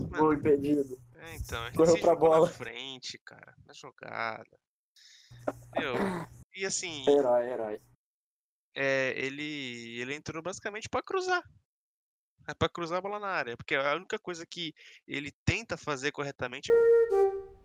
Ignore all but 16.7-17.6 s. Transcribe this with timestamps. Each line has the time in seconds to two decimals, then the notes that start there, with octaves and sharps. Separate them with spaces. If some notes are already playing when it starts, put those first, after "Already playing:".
Already playing: A#4
17.10 G4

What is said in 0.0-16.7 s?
mano, gol impedido. é, então, ele correu pra bola. na frente, cara, na jogada. Meu, e assim, Herói, herói. é, ele, ele entrou basicamente pra cruzar. É pra cruzar a bola na área. Porque a única coisa que ele tenta fazer corretamente